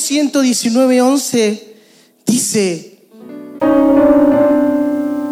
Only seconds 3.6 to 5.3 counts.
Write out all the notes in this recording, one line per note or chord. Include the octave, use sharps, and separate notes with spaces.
C#4 D#4
C#4
C4 D4
C4 D4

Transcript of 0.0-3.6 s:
119, 11 dice,